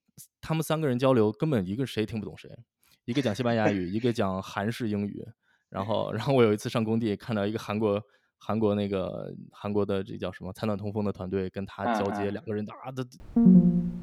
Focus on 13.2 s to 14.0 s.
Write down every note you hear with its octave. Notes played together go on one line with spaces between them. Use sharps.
A#3
F#3
F3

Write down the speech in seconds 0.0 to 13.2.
他们三个人交流根本一个谁听不懂谁，一个讲西班牙语，一个讲韩式英语。然后，然后我有一次上工地，看到一个韩国韩国那个韩国的这叫什么残暖通风的团队跟他交接，两个人啊的